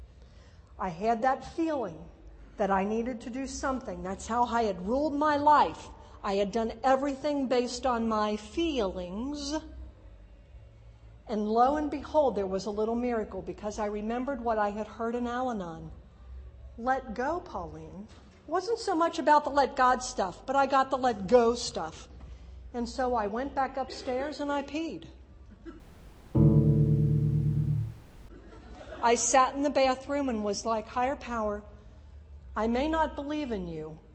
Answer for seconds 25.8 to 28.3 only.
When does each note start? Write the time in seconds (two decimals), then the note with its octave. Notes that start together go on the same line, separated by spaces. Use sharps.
26.35 C#2 A2 D3 D#3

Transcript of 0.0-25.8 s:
I had that feeling that I needed to do something. That's how I had ruled my life. I had done everything based on my feelings. And lo and behold, there was a little miracle because I remembered what I had heard in Al Anon. Let go, Pauline wasn't so much about the let God stuff, but I got the let go stuff. And so I went back upstairs and I peed.